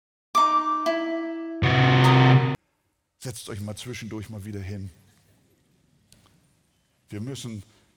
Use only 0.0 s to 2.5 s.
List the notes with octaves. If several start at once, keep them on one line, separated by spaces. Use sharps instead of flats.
D#4 D6
E4
C3 F#4
A#4 D#6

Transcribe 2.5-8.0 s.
Setzt euch mal zwischendurch mal wieder hin. Wir müssen